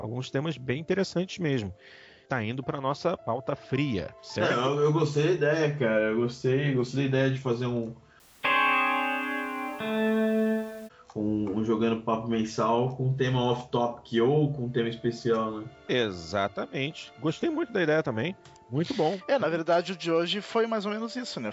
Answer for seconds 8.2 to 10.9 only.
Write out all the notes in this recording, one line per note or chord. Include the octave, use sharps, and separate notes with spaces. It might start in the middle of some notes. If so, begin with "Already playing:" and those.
C4 D4 G#4 C5 C#5
A3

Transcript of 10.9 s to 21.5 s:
um, um jogando papo mensal com tema off-topic ou com tema especial, né? Exatamente. Gostei muito da ideia também. Muito bom. É, na verdade o de hoje foi mais ou menos isso, né?